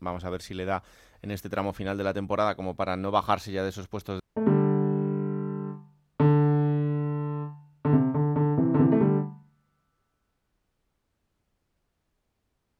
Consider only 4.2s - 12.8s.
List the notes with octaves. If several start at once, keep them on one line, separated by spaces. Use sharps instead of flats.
A3
D3 G3
D3
D3
C3
D3
D3
C3 E3
D3
C3 E3
A3
D3 G3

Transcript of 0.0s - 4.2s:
Vamos a ver si le da en este tramo final de la temporada como para no bajarse ya de esos puestos